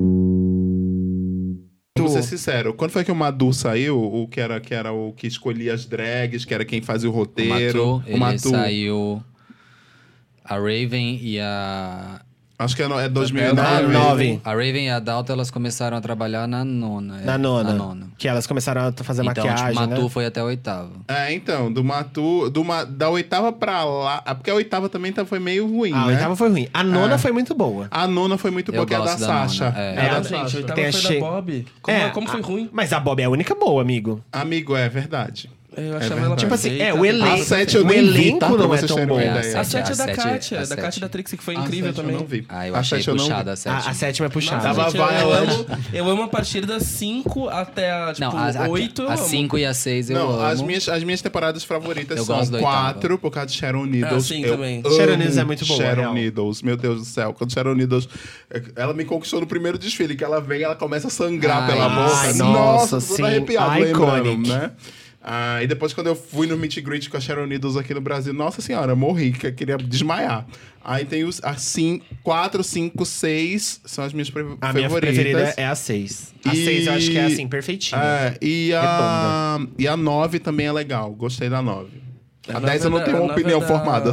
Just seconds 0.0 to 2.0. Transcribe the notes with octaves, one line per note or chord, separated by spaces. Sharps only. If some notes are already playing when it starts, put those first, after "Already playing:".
Already playing: F#2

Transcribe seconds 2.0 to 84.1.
vamos ser sinceros. Quando foi que o Madu saiu, o que era, que era o que escolhia as drags, que era quem fazia o O roteiro? Matu, ele saiu... A Raven e a... Acho que é, no- é Ah, 2009. nove. A Raven e a Dalton, elas começaram a trabalhar na nona. é, Na nona. Na nona. Que elas começaram a fazer Então, maquiagem, tipo, Matu né? foi até a oitava. É, então, do Matu, do da oitava pra lá. ah, Porque a oitava também tá, foi meio ruim, A né? oitava foi ruim. A nona É. foi muito boa. A nona foi muito boa, que é a da da nona, Sasha. é. É, É, a da a- gente, Sasha. a oitava Tem a foi che- da Bob. Como, É, como foi a- ruim? Mas a Bob é a única boa, amigo. Amigo, é verdade. Eu É achava ela verdade. Tipo assim, é, o elenco. A sete eu o nem vi, elenco tá? Pra não é vocês tão terem bom. uma É, ideia. a A sete é da Kátia, da Kátia da Trixie, que foi A incrível sete eu também. não vi. Ah, eu A achei não puxada a A, sétima. a sétima é puxada. Tava gente, eu, amo, eu amo a partir das 5 até a, tipo, Não, a, 8. a, a cinco e a seis eu Não, amo. as minhas, as minhas temporadas favoritas Eu são gosto da oitava. quatro, por causa de Sharon Needles. Ah, sim, eu também. Sharon Needles é muito boa, Sharon. Needles, meu Deus do céu. Quando Sharon Needles. Ela me conquistou no primeiro desfile, que ela vem ela começa a sangrar pela boca. nossa, nossa, tô todo sim. arrepiado lembrando, né? Ah, e depois, quando eu fui no meet and greet com a Sharon Needles aqui no Brasil, nossa senhora, eu morri, que eu queria desmaiar. Aí tem os assim, 4, 5, 6 são as minhas pre A minha favoritas. preferida é a 6. A E- 6 eu acho que é assim, perfeitinha. É, e a, e a 9 também é legal. Gostei da 9. A A 10 eu não nove é tenho uma a nove opinião é da- formada